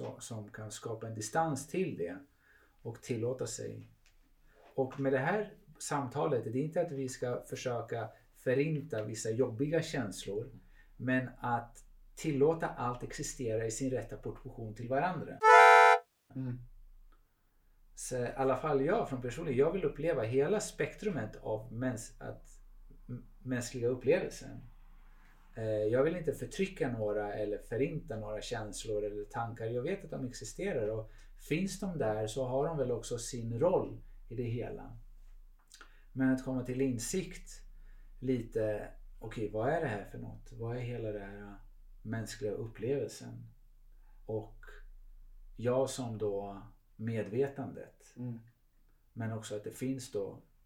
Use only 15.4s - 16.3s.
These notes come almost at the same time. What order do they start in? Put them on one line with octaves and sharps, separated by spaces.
A4 B4 F5 G5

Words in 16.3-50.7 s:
Mm. Så i alla fall jag från personligen, jag vill uppleva hela spektrumet av mäns att, mänskliga upplevelsen. Eh, jag vill inte förtrycka några eller förinta några känslor eller tankar. Jag vet att de existerar och finns de där så har de väl också sin roll i det hela. Men att komma till insikt lite okej, vad är det här för något? Vad är hela den här äh, mänskliga upplevelsen? Och jag som då medvetandet. Mm. Men också att det finns då